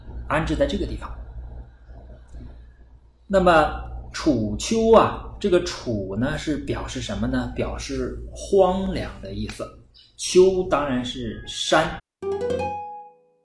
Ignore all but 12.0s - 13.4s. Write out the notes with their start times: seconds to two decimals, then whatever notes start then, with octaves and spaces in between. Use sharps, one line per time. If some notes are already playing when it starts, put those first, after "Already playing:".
12.22 G4
12.32 G#4
12.41 B4
12.50 C5
12.59 G#5